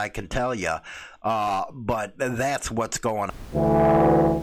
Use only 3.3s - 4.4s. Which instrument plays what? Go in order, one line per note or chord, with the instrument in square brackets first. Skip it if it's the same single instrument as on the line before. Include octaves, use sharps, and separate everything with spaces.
[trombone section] D2 E3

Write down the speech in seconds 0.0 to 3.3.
I can tell you. Uh, but that's what's going